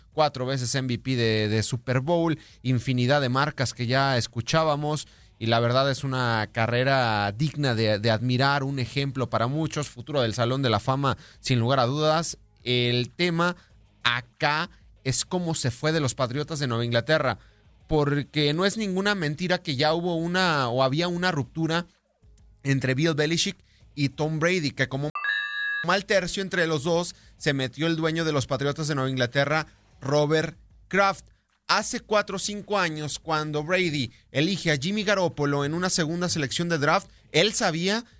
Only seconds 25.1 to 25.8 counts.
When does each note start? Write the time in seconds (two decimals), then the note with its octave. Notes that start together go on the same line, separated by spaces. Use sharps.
25.15 D6
25.24 G#6
25.29 A6